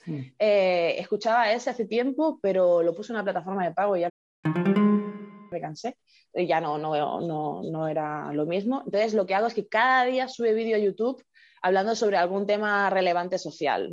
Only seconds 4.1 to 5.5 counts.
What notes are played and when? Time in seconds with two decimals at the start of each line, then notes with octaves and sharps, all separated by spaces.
4.45 D#3
4.56 F3
4.65 G3
4.76 G#3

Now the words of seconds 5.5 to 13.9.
me cansé. Ya no, no, no, no era lo mismo. Entonces lo que hago es que cada día sube vídeo a YouTube hablando sobre algún tema relevante social.